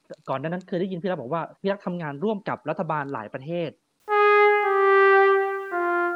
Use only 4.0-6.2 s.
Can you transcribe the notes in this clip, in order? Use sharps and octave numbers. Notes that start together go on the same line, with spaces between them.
G#4
G4
F4